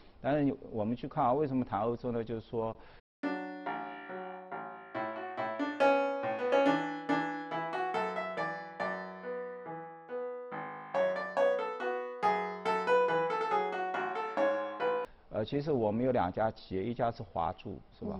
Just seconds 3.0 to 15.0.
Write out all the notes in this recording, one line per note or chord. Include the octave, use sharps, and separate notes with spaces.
F#3 D4
A1
F#3
A1
A2 E4
F#4
A2 E4
D4
B3 C#4
A2
B3
C#4
E3 D4
E3 D4
E3 E4
F#4
F#2 A4
E5
E3 D5
F#2 D5
B3
E3
B3
G#1
F#2 C#5
D5
B3 C#5
A4
B3 F#4
F#2 G#4
F#2 A4
B4
E3 B4
A4
A4
F#3 G#4
F#4
A1 F#4
A4
G#2 C#5
A1 B4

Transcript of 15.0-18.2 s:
呃，其实我们有两家企业，一家是华住，是吧？